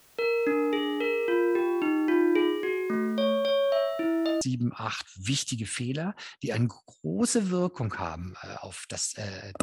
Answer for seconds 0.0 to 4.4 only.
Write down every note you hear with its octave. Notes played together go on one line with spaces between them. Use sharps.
A#4
D4
G#4
A#4
F4
G4
D#4
F4
G#4
F#4
A3
C#5
C#5
E5
E4
D#5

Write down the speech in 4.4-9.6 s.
sieben, acht wichtige Fehler, die eine große Wirkung haben äh, auf das äh,